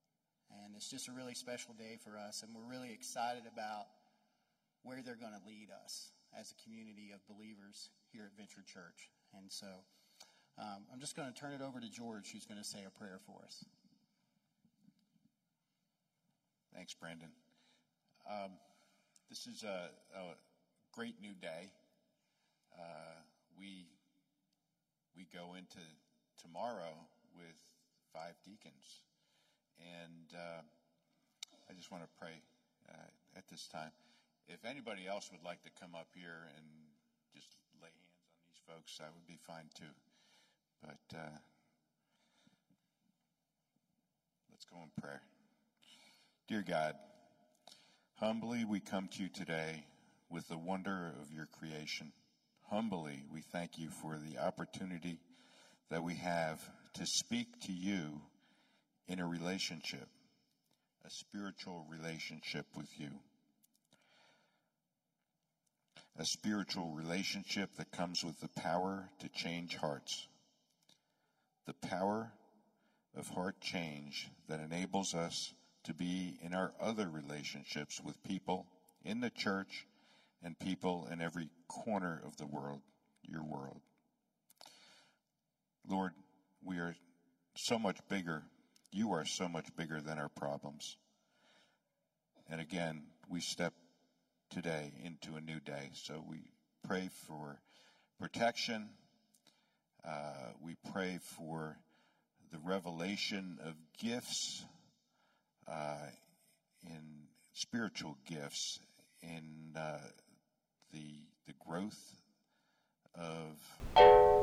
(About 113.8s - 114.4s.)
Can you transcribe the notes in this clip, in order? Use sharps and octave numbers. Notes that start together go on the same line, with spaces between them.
G#4 B4 D5 F#5 A5